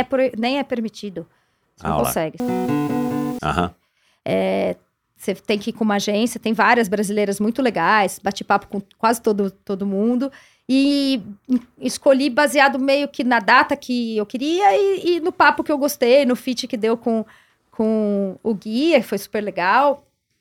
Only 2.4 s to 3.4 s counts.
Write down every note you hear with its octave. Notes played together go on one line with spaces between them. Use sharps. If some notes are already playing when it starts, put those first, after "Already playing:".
Already playing: B3
F#3
D3
D3 B3
D3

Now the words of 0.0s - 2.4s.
é, por- nem é permitido. Você Ah, não lá. consegue.